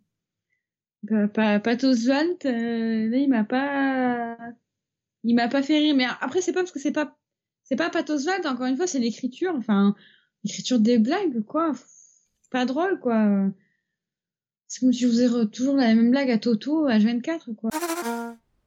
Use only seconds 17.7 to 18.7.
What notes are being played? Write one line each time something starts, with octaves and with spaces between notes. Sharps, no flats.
D#4
F4
E4
F4
A#3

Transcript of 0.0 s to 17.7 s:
Bah, pas, Pat Oswalt, euh, là, il m'a pas, il m'a pas fait rire. Mais après, c'est pas parce que c'est pas, c'est pas Pat encore une fois, c'est l'écriture. Enfin, l'écriture des blagues, quoi. Pas drôle, quoi. C'est comme si je faisais toujours la même blague à Toto, à 24 quoi.